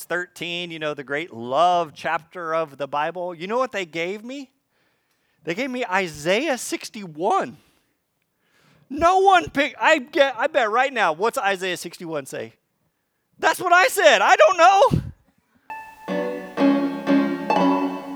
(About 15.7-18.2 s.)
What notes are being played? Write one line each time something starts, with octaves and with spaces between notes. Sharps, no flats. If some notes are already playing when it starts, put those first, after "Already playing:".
Already playing: A5
F#3 B3 D4
F3 G#3 C#4
F3 G#3 C#4
A5
F#3 C#4 B5